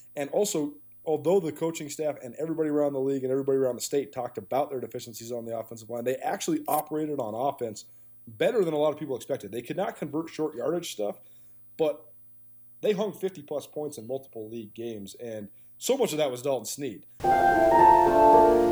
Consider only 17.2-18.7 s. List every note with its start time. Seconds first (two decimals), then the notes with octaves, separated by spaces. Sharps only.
17.24 F3 G5
17.31 F5
17.40 G5
17.52 A3 E4
17.71 A#5
17.78 F3 A5
18.06 A3 D4 F4
18.33 A#3